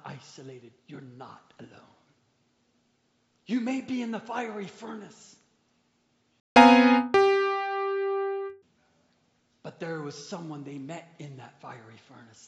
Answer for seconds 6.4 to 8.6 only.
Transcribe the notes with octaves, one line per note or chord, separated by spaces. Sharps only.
B3 C4 F5 G#5 A#5
G4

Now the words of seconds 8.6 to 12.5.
but there was someone they met in that fiery furnace